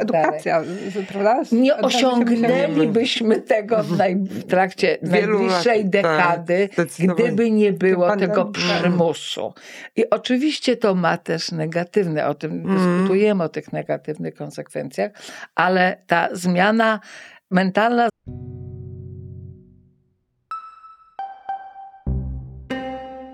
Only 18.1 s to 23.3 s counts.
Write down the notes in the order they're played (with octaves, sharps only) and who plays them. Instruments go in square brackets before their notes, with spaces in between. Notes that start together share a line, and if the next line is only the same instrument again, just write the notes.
[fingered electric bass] F#1 B2
[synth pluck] E6
G5
G5
C2
[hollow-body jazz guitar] C4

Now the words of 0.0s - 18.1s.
tak edukacja, prawda? Nie osiągnęlibyśmy tego w, naj, w trakcie Wielu najbliższej lat, tak, dekady, gdyby nie było tego przymusu. I oczywiście to ma też negatywne, o tym Mm. dyskutujemy, o tych negatywnych konsekwencjach, ale ta zmiana mentalna,